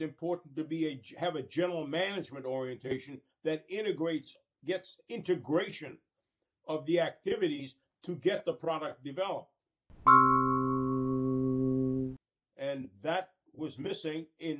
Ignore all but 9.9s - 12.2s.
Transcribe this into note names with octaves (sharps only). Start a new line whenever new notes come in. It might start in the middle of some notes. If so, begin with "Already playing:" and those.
C3 C6 C#6 E6 F6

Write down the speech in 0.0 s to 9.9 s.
important to be a have a general management orientation that integrates gets integration of the activities to get the product developed.